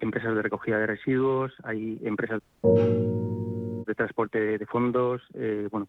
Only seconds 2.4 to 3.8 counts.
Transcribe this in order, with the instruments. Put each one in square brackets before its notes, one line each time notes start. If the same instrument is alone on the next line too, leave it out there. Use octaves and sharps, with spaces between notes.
[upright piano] A#1 G#2 F#3 A#3 A#4 C#5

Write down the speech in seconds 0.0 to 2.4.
empresas de recogida de residuos, hay empresas